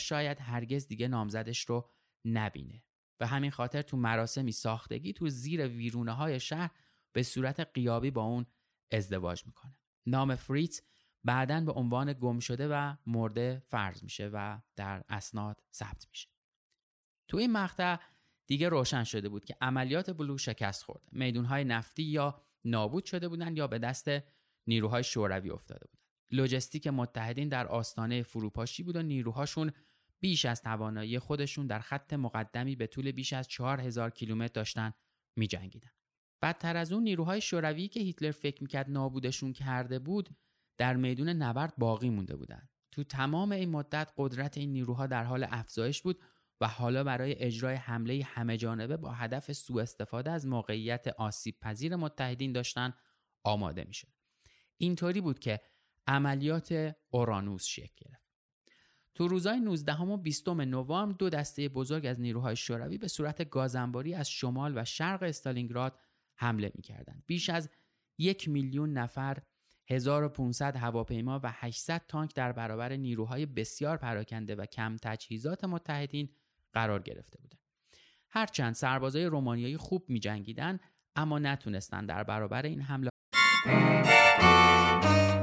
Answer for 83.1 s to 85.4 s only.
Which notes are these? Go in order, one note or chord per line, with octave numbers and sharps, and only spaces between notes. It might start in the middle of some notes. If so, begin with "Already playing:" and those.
C6 C#6 F6 A6 A#6
C3 D#3 F3 G#3
A#4 D5 F5 F#5 A5 A#5
F2 B3 F#4 A4 D6
G2 D#4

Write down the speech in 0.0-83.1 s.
شاید هرگز دیگه نامزدش رو نبینه. و همین خاطر تو مراسمی ساختگی تو زیر ویرونه های شهر به صورت قیابی با اون ازدواج می‌کنه. نام فریتز بعدا به عنوان گم شده و مرده فرض میشه و در اسناد ثبت میشه. تو این مقطع دیگه روشن شده بود که عملیات بلو شکست خورده. میدونهای نفتی یا نابود شده بودن یا به دست نیروهای شوروی افتاده بودن لوجستیک متحدین در آستانه فروپاشی بود و نیروهاشون بیش از توانایی خودشون در خط مقدمی به طول بیش از 4000 کیلومتر داشتن میجنگیدن. بدتر از اون نیروهای شوروی که هیتلر فکر می‌کرد نابودشون کرده بود در میدون نبرد باقی مونده بودند. تو تمام این مدت قدرت این نیروها در حال افزایش بود و حالا برای اجرای حمله همه جانبه با هدف سوء استفاده از موقعیت آسیب پذیر متحدین داشتن آماده می‌شد. اینطوری بود که عملیات اورانوس شکل گرفت. تو روزهای 19 و 20 نوامبر دو دسته بزرگ از نیروهای شوروی به صورت گازنباری از شمال و شرق استالینگراد حمله می‌کردند. بیش از یک میلیون نفر 1500 هواپیما و 800 تانک در برابر نیروهای بسیار پراکنده و کم تجهیزات متحدین قرار گرفته بودند. هرچند سربازای رومانیایی خوب می جنگیدن اما نتونستند در برابر این حمله